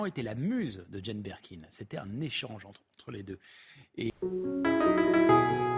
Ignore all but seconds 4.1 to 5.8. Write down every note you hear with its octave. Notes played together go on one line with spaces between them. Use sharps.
F#3
C#4
E4 G#4
D#4
F#3
E4
F#3
E4
B2 G#4
B2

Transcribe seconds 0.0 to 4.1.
été la muse de Jane Birkin. C'était un échange entre, entre, les deux. Et